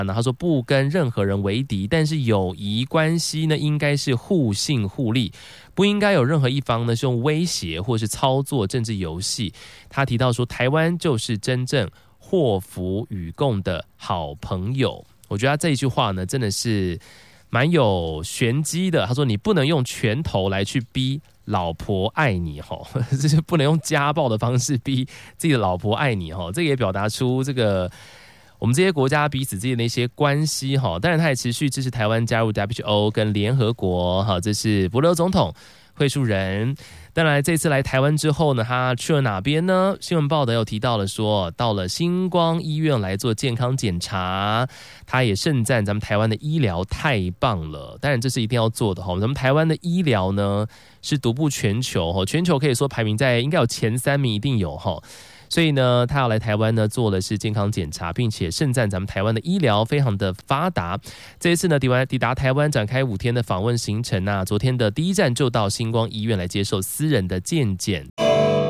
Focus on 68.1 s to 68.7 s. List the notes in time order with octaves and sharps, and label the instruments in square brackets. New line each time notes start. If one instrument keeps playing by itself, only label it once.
[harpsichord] G2 D3 A3 E4